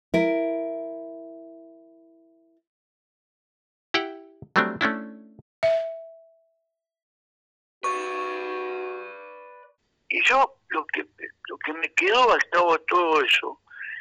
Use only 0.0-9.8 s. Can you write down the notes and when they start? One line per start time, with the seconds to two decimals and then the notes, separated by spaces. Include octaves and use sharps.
0.14 E4 A#4
3.94 E4 G4 F#5 G5
4.56 F#3 G3 A3 C4 D4
4.81 A3 C#4 D4 E4
5.63 E5
7.84 F#4 B4 D5 C#6